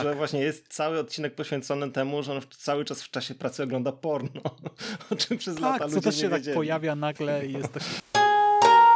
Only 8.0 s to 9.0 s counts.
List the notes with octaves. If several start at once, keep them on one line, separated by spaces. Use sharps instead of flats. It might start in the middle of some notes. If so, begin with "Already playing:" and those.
G#4
A#4 A#5